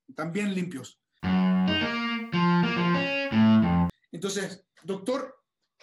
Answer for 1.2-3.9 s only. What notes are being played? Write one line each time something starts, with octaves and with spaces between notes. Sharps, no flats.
F#2
D#4
A#3
F3
A#3
F3
C#4
A2
F2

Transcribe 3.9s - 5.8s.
Entonces, doctor,